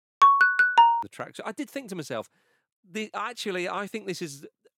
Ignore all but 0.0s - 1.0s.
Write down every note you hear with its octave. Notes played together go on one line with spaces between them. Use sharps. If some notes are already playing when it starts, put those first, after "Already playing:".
C#6
F#6
F#6
A#5